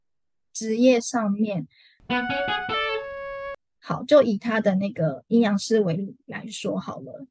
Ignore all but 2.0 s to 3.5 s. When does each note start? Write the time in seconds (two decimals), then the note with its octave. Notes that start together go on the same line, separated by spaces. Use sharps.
2.10 B3 F#5
2.30 C#4
2.49 G#4
2.69 A4 D5 F#5
2.89 C#5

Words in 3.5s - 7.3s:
好，就以他的那个阴阳师为例来说好了。